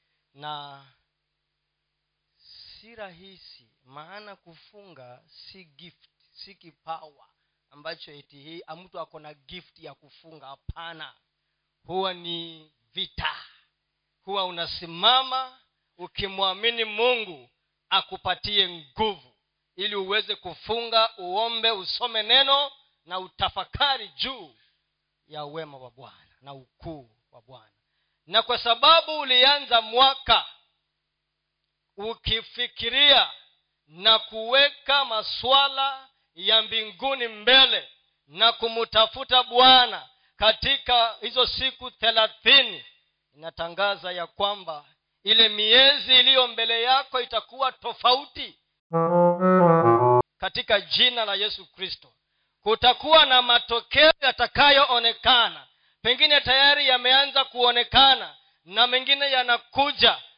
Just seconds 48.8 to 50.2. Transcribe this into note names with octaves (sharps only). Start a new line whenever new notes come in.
E3
F3
F#3
F3
E3
A#2
B2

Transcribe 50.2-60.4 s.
katika jina la yesu kristo. Kutakuwa na matokeo yatakayoonekana. Pengine tayari yameanza kuonekana na mengine yanakuja.